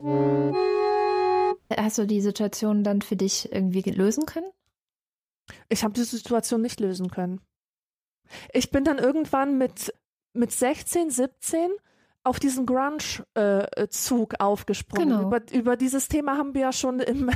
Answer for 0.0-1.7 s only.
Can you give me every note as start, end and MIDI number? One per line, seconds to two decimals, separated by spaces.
0.01 0.50 49
0.01 0.50 62
0.51 1.51 66
0.51 1.51 68
0.51 1.51 80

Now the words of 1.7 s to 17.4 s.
hast du die Situation dann für dich irgendwie lösen können? Ich habe die Situation nicht lösen können. Ich bin dann irgendwann mit, mit 16, 17 auf diesen Grunge-Zug äh, aufgesprungen. Genau. Über, über dieses Thema haben wir ja schon im,